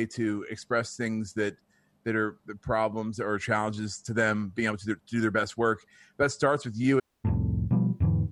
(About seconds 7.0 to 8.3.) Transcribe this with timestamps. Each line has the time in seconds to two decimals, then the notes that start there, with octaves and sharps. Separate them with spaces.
7.25 C2 F2 A2
7.71 B2 F3 G3
8.00 E2 G#2 D3 E3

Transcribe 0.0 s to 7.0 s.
to express things that that are the problems or challenges to them, being able to do, do their best work. That starts with you